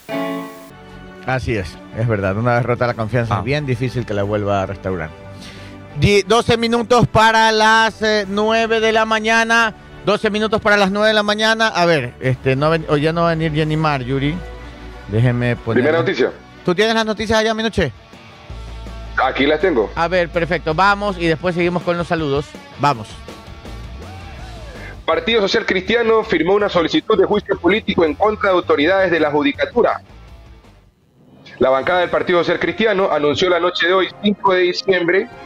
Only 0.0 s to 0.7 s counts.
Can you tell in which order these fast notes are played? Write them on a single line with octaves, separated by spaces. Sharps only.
A3 C#4 F3